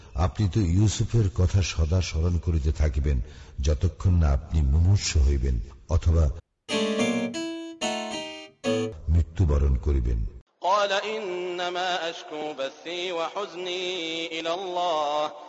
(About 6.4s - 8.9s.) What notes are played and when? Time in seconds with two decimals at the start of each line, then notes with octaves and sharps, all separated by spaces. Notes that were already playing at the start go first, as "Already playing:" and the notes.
6.69 G#3 A3 C#4 D4 G4 G#4
6.98 B1 A#2 C#5 C6 D6
7.34 E4
7.81 A3 D#4 F4 E5 F#5
8.11 D#4 G4
8.64 A2 B3 C#5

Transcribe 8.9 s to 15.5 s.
মৃত্যুবরণ করিবেন قال إنما أشكو بثي وحزني إلى الله